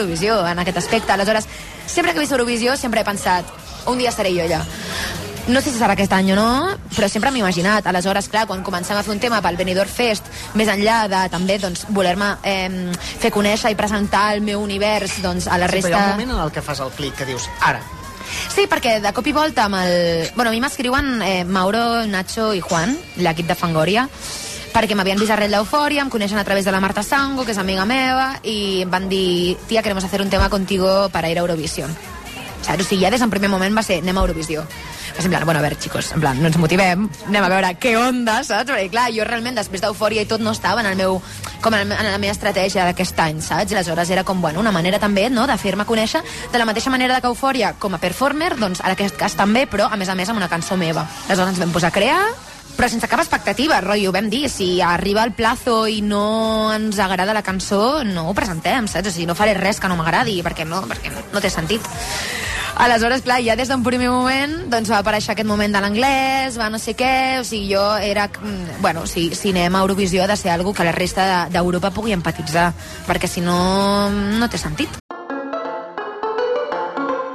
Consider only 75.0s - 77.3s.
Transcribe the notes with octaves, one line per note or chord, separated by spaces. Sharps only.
F4
C#4
E5
F3
G#4
A4
B4
D5
F3
C#4
C5